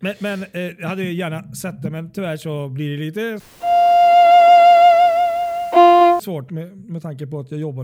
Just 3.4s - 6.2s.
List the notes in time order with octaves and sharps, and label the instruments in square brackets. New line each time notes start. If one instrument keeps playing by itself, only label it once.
[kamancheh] F5
F4